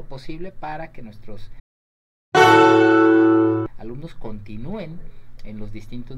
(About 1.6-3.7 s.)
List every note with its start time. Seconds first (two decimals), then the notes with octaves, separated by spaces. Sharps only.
2.35 A2 F#4 A4